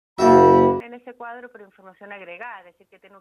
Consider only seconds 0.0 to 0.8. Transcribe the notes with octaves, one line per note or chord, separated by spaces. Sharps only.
F#1 A#3 F#4 E5 G5 A5 B5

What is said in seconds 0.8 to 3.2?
en ese cuadro, pero información agregada, es decir, que tiene